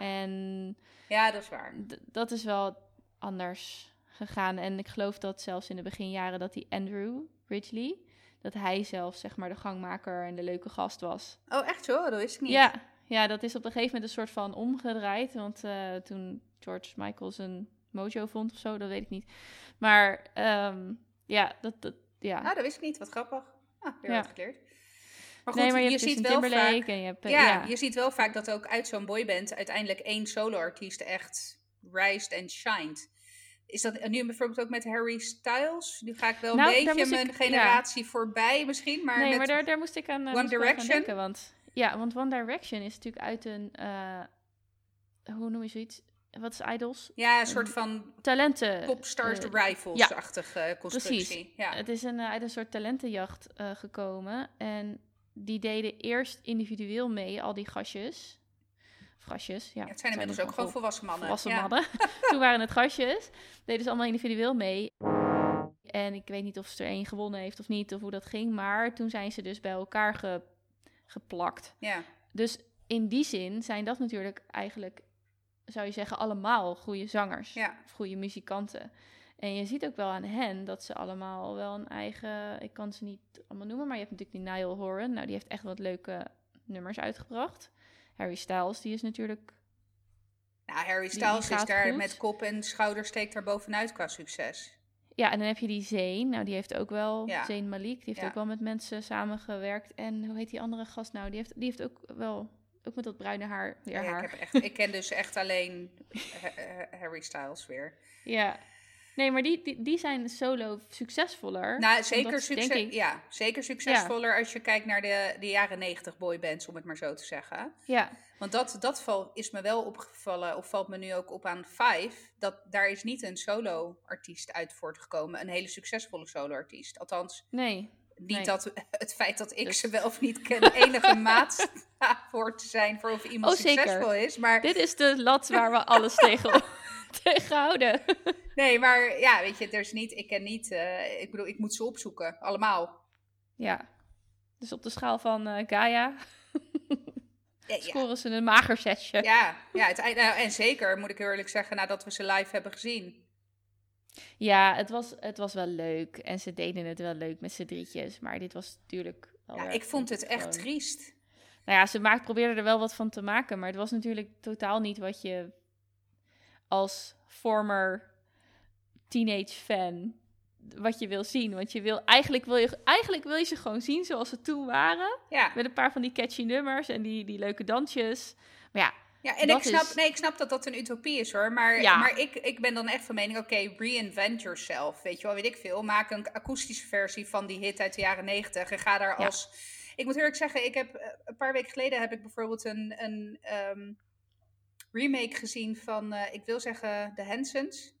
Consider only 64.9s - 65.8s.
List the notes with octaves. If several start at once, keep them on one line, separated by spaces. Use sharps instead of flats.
E2 G#2 D3 D#3